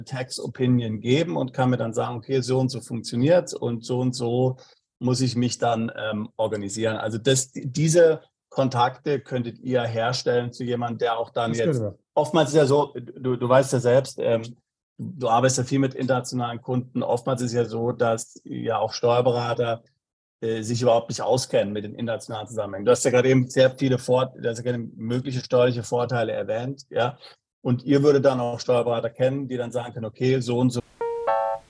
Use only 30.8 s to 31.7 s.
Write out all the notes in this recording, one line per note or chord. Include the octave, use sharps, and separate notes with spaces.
A#4
C#5 E5 G5 A5